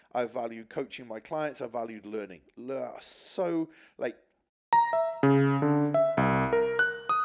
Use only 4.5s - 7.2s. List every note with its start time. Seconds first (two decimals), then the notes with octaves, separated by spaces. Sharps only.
4.73 A#5
4.93 E5
5.23 C#3
5.62 D3
5.94 E5
6.17 C2
6.53 A#4
6.79 F#6
7.09 D#6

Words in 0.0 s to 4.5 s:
I valued coaching my clients. I valued learning. So, like,